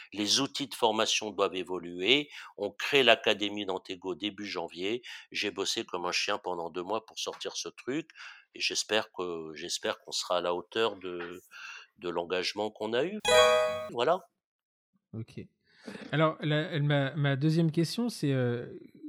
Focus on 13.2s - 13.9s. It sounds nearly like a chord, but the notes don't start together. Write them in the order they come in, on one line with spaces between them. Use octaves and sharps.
G#5 B4 D#5 G5 C#6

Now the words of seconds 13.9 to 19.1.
Voilà. Ok. Alors, ma, deuxième question, c'est euh,